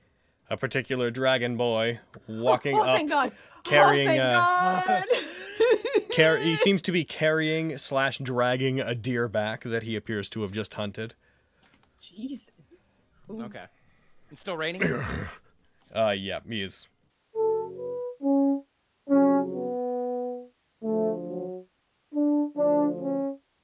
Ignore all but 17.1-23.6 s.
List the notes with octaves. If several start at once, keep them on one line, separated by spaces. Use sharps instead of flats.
F#2 C#3 F#3 A4
B4
C#4
F2 C#3 F#3 C#4
B3
D2 D3 F3 A3
F#3
D4
D2 D3 F3 D4
C#4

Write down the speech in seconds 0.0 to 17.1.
A particular dragon boy walking oh, up thank God. carrying, Oh, thank uh, God. Car- he seems to be carrying slash dragging a deer back that he appears to have just hunted. Jesus. Ooh. Okay. It's still raining. Uh, yeah, he is,